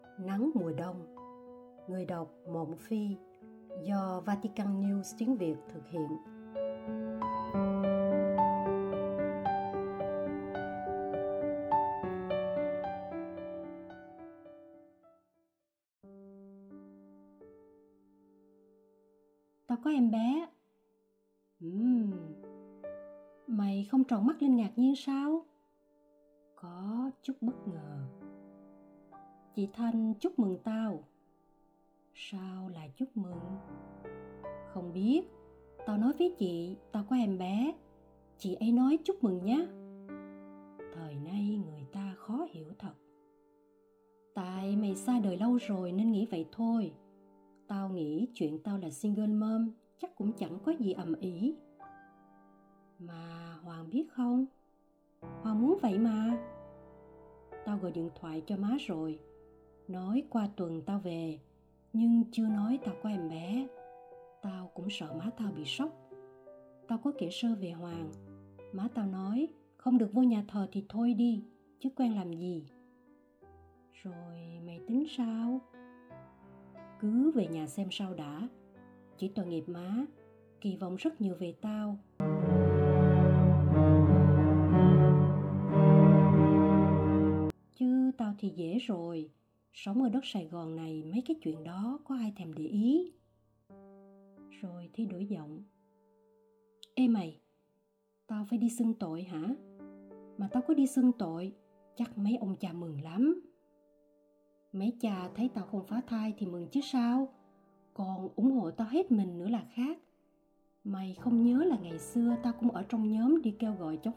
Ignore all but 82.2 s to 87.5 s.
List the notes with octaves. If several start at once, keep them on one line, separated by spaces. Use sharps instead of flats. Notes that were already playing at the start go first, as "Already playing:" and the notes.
Already playing: D#3 G3
F#2 D3 F#3
F#2 D#3
D3 F#3
D#3
D3 F#3
G2
D#3 G3
F#2 D#3 G3
D#3